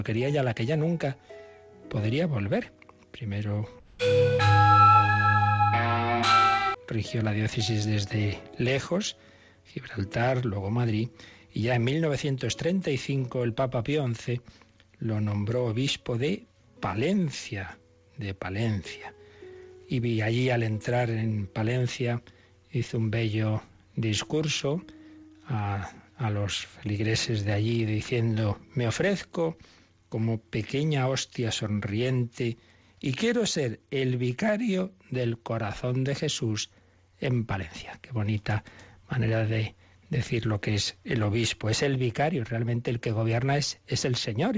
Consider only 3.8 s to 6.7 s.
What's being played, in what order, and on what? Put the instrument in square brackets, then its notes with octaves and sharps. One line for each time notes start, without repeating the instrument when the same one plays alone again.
[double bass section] G#2 C#3 [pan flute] B4
[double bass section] G#2 [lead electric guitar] G#5 [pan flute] E6
[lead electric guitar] A#2
[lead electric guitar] G4 [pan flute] E6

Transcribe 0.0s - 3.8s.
quería y a la que ya nunca podría volver. Primero